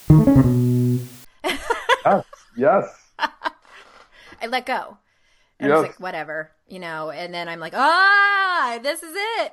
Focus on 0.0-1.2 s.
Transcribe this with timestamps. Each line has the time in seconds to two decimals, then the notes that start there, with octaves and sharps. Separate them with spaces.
0.10 D#3
0.18 A3
0.27 C#4
0.36 C3
0.44 B2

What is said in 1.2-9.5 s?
yes. Yes. I let go. And Yes. it's like, whatever, you know, and then I'm like, ah, this is it.